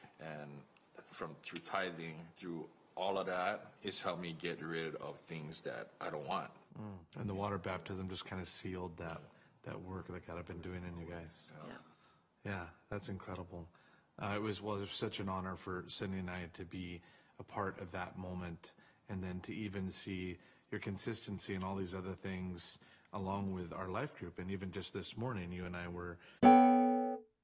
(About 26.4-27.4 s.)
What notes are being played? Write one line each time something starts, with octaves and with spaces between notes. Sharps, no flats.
B3 A4 C#5 G5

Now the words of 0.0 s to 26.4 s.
and from through tithing, through all of that, it's helped me get rid of things that I don't want. And the water baptism just kind of sealed that that work that God had been doing in you guys. Yeah. Yeah, that's incredible. Uh, it was well, it was such an honor for Cindy and I to be a part of that moment, and then to even see your consistency and all these other things along with our life group, and even just this morning, you and I were,